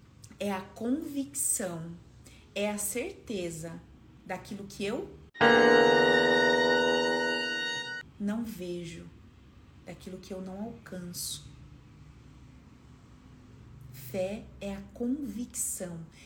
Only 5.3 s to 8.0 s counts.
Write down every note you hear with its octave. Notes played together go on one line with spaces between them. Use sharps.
E2 D3 A#3 G5 A#5 F#6 A#6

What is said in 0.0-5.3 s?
é a convicção, é a certeza daquilo que eu